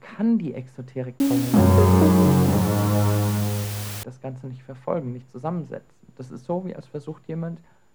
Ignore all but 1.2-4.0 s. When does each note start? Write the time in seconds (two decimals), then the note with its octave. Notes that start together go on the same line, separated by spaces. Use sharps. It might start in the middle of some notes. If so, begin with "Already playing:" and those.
Already playing: C#4
1.30 B2
1.53 F#2 G#3
1.78 G#4
2.01 D#4
2.25 C#3
2.49 G#2 F#3